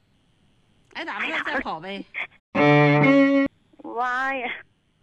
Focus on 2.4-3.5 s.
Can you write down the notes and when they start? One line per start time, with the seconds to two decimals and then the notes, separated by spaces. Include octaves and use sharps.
2.57 D3
3.05 C#4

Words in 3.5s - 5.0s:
妈呀！